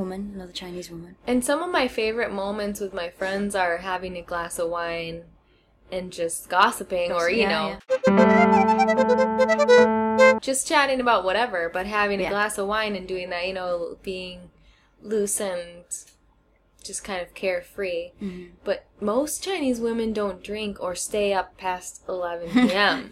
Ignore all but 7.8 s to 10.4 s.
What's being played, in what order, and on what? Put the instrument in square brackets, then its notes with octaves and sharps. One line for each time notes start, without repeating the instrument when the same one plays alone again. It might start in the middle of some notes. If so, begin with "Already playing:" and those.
[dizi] C5
C5
[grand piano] G3
[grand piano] A3 [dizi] C5
[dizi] E5
F5
A5
G5
A5
G5
E5
[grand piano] A3 [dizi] C5
[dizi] B4
C5
C5
E5
D5
B4
[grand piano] A3
[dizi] C5